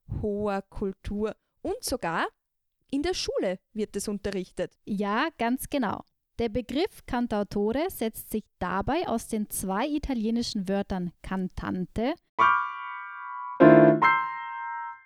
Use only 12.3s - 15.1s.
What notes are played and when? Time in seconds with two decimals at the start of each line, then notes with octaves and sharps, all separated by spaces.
12.39 B5 C#6 D6 F6 G6
13.60 D#3 A3 D4 E4 F4 C5
14.02 A#5 C6 E6 G6 C7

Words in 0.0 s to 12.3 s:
hoher Kultur und sogar in der Schule wird es unterrichtet. Ja, ganz genau. Der Begriff Cantautore setzt sich dabei aus den zwei italienischen Wörtern cantante,